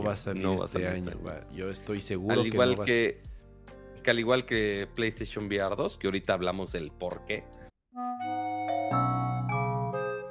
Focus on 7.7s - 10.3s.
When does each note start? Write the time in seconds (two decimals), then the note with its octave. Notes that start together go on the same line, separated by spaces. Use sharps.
7.95 B3
8.20 G#2 F#5
8.68 C#5 E5 F5
8.91 B1 C#4 D4 E6
9.49 C#3 G#5 D6
9.93 G#4 C5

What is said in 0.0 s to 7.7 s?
va a salir no va a este salir año. este año. Yo estoy seguro al igual que no va a que, que al igual que PlayStation VR 2, que ahorita hablamos del por qué,